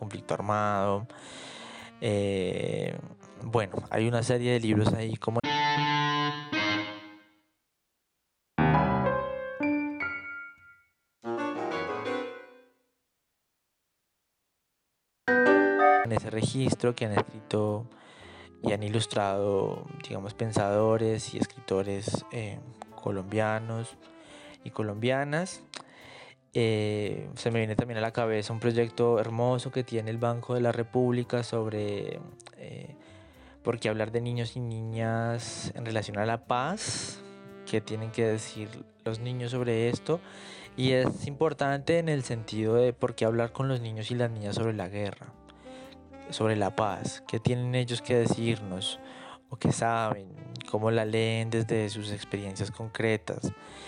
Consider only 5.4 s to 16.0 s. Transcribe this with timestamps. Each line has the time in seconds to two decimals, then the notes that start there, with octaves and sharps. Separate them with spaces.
5.44 D4 A4
5.77 D3
6.53 D#4 C5
8.58 D#2 C3
8.73 C2 C#5 G#5 B5
9.04 C5 C#5
9.60 D4 D7
10.00 F6 B6 C#7
11.25 A#2
11.37 D4 C#5
11.55 A#2 F#3 G#3 A#3 D#4 G4
11.71 F#2 E3 B3 A#4 B4 C#5
11.87 A2 B3 D4 G#4 C5 C#5
12.05 C4 D4 F#4 A#4 B4
15.28 B3 G6 A#6
15.46 D4 G4
15.79 D5 F5 F#5 D#6 A6